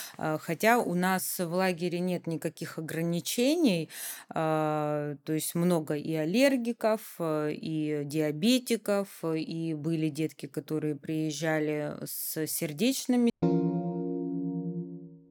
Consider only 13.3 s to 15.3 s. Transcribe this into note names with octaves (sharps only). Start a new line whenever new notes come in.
E3 F3 C#4 F4 A#4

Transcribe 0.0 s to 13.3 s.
хотя у нас в лагере нет никаких ограничений, заболеваний, а, то есть много и аллергиков, и диабетиков, и были детки, которые приезжали с сердечными